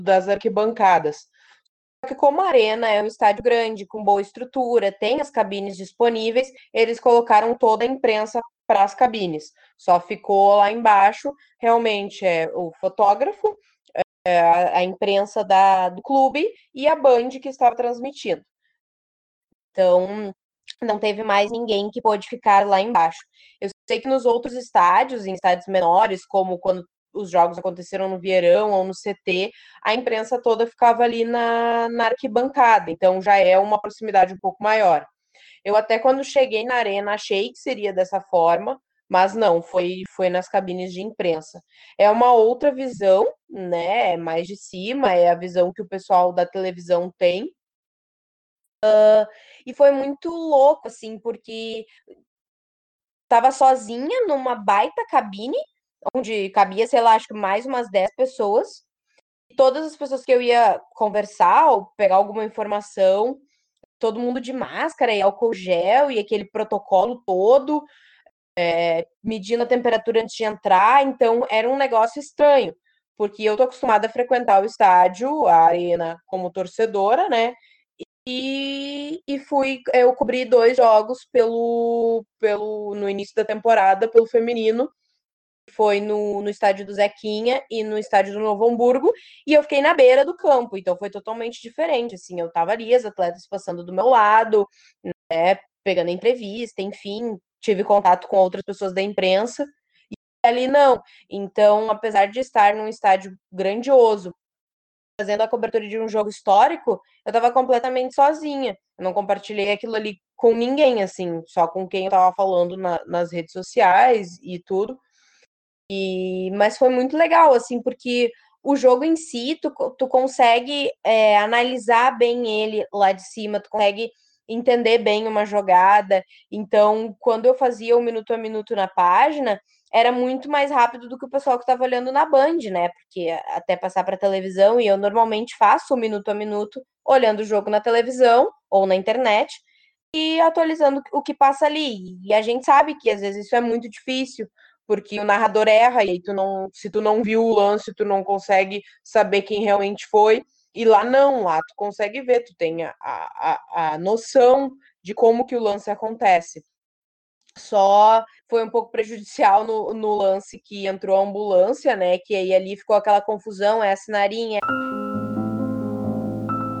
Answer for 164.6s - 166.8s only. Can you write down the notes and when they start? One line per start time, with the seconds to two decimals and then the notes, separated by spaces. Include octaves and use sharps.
164.62 E6
164.69 C4 F6
164.91 G#3
165.14 A1
165.36 A2
165.59 C4
165.81 G#3
166.04 A1
166.26 A2
166.49 C4 E6
166.61 E6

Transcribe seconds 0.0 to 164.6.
das arquibancadas. Só que como a Arena é um estádio grande, com boa estrutura, tem as cabines disponíveis, eles colocaram toda a imprensa para as cabines. Só ficou lá embaixo, realmente, é o fotógrafo, é, a, imprensa da, do clube e a Band que estava transmitindo. Então, não teve mais ninguém que pôde ficar lá embaixo. Eu sei que nos outros estádios, em estádios menores, como quando os jogos aconteceram no Vieirão ou no CT, a imprensa toda ficava ali na, na arquibancada, então já é uma proximidade um pouco maior. Eu até quando cheguei na arena achei que seria dessa forma, mas não, foi, foi nas cabines de imprensa. É uma outra visão, né? É mais de cima, é a visão que o pessoal da televisão tem. Uh, e foi muito louco, assim, porque tava sozinha numa baita cabine, onde cabia, sei lá, acho que mais umas 10 pessoas. E todas as pessoas que eu ia conversar ou pegar alguma informação, todo mundo de máscara e álcool gel e aquele protocolo todo é, medindo a temperatura antes de entrar, então era um negócio estranho, porque eu tô acostumada a frequentar o estádio, a arena como torcedora, né? E, e fui, eu cobri dois jogos pelo, pelo no início da temporada pelo feminino, foi no, no estádio do Zequinha e no estádio do Novo Hamburgo, e eu fiquei na beira do campo, então foi totalmente diferente, assim, eu tava ali, as atletas passando do meu lado, né, pegando entrevista, enfim, tive contato com outras pessoas da imprensa, e ali não. Então, apesar de estar num estádio grandioso, fazendo a cobertura de um jogo histórico, eu estava completamente sozinha. Eu não compartilhei aquilo ali com ninguém, assim, só com quem eu estava falando na, nas redes sociais e tudo. E, mas foi muito legal, assim, porque o jogo em si, tu, tu consegue é, analisar bem ele lá de cima, tu consegue entender bem uma jogada. Então, quando eu fazia o minuto a minuto na página, era muito mais rápido do que o pessoal que estava olhando na Band, né? Porque até passar para televisão, e eu normalmente faço o minuto a minuto olhando o jogo na televisão ou na internet e atualizando o que passa ali. E a gente sabe que às vezes isso é muito difícil, porque o narrador erra e tu não, se tu não viu o lance, tu não consegue saber quem realmente foi. E lá não, lá tu consegue ver, tu tem a, a, a noção de como que o lance acontece. Só foi um pouco prejudicial no, no lance que entrou a ambulância, né? Que aí ali ficou aquela confusão, é a Sinarinha,